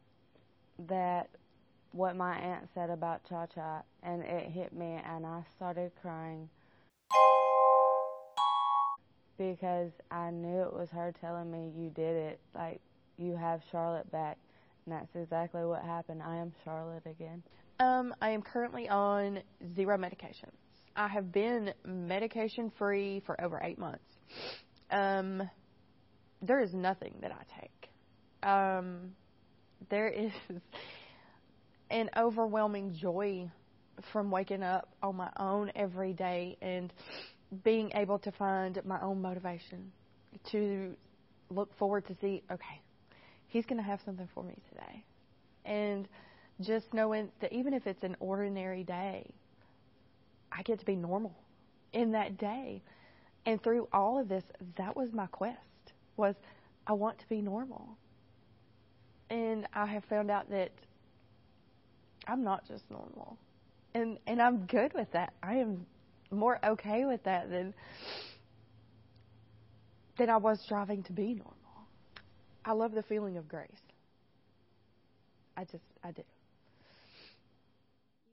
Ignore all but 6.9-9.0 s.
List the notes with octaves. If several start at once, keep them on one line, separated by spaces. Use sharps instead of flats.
C5 D#5 G5 G#5 C6
G#5 A5 B5 C#6